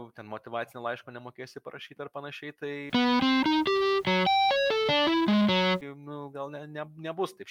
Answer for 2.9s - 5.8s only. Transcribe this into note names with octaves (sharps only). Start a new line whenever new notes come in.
B3
C4
D#4
G4
F#3
G5
C#5
A4
D4
E4
G#3
F#3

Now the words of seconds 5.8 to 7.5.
nu, gal ne, ne, nebus taip.